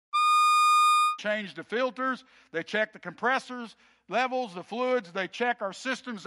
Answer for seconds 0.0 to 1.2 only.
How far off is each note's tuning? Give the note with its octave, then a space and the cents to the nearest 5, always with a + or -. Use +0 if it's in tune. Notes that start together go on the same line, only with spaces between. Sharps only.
D#6 -30